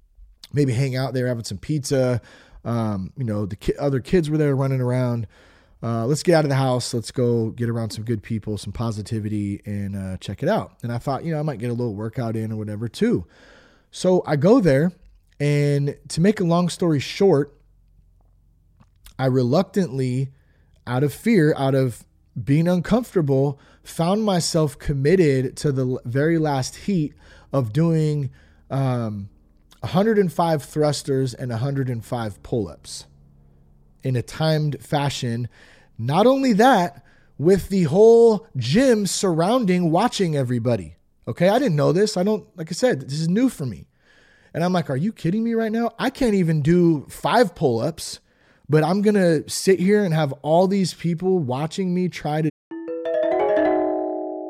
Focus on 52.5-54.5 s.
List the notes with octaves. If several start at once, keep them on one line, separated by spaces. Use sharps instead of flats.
E4
B4
B4 E5
D#5
E4 E5
F#4 F#5
G#4 C#5 G#5
D#5
D#4 E5
F#4 F#5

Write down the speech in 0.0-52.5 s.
maybe hang out there having some pizza. Um, you know, the ki- other kids were there running around. Uh, let's get out of the house. Let's go get around some good people, some positivity, and uh, check it out. And I thought, you know, I might get a little workout in or whatever too. So I go there, and to make a long story short, I reluctantly, out of fear, out of being uncomfortable, found myself committed to the very last heat of doing um, 105 thrusters and 105 pull ups in a timed fashion. Not only that, with the whole gym surrounding, watching everybody. Okay, I didn't know this. I don't, like I said, this is new for me. And I'm like, are you kidding me right now? I can't even do five pull ups but I'm going to sit here and have all these people watching me try to